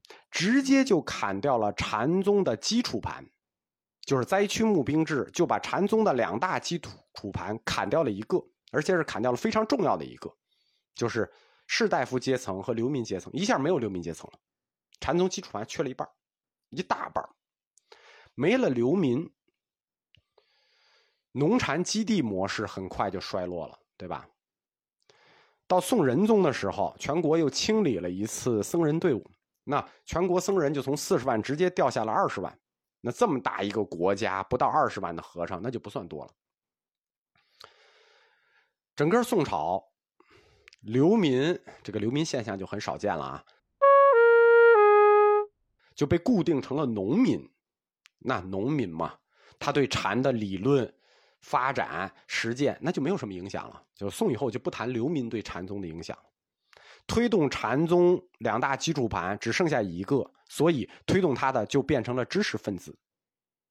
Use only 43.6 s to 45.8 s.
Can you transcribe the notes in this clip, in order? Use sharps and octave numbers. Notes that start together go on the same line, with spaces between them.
C#5
A#4
G#4